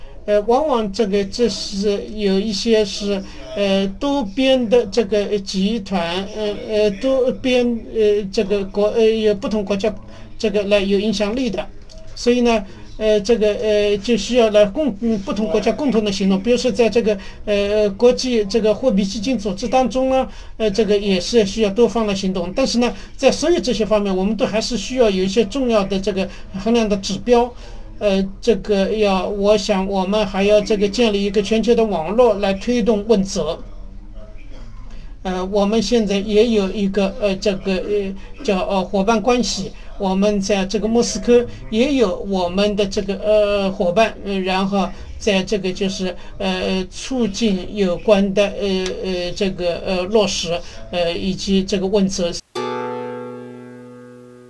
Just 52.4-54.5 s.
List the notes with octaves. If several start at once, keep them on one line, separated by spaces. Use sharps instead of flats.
B2 G#4 A4 D6